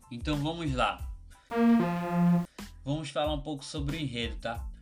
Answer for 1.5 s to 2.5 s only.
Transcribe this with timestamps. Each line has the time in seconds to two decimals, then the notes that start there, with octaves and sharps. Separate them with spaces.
1.51 A#3
1.80 F3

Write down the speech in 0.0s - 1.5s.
Então vamos lá.